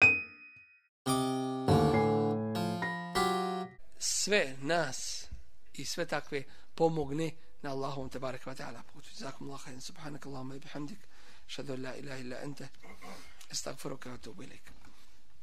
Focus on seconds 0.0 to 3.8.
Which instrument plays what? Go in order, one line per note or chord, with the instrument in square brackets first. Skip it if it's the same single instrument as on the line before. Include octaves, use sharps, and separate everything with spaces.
[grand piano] D#7
[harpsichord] C3 D#5 D6
[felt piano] A1 D#2 [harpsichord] D3 E3
[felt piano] A2 G#5 C7
[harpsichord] F3
[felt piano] B5 A#6
[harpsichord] F#3 F4 G4 [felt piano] B6